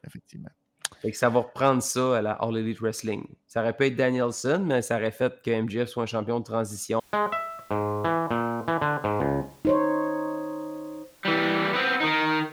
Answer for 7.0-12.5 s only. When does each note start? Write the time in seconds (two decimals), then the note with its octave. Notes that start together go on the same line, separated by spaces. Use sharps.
7.13 G#3
7.32 E5
7.71 G#2
8.04 E3
8.31 A#2
8.68 E3
8.81 D3
9.04 G#2
9.20 C#2
9.65 D#4 C5 C#5
11.25 E3 G3
11.73 B3 C4
12.00 D#3 D#4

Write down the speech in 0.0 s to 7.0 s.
Effectivement. Fait que ça va reprendre ça à la All Elite Wrestling. Ça aurait pu être Danielson, mais ça aurait fait que MJF soit un champion de transition.